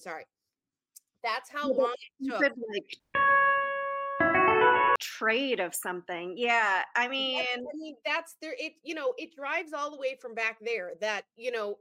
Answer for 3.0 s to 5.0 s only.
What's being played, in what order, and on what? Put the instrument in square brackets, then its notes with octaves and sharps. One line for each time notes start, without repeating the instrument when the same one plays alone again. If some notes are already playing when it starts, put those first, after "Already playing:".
[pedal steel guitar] C#5
E4
F#4
A4
B4
C#5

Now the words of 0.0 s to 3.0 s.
sorry that's how long it took stupid like